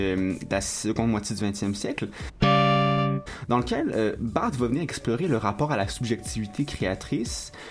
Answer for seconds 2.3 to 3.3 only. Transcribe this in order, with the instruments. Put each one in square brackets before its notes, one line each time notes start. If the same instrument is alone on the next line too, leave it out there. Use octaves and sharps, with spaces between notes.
[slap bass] C#3 G3 [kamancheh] D5 F5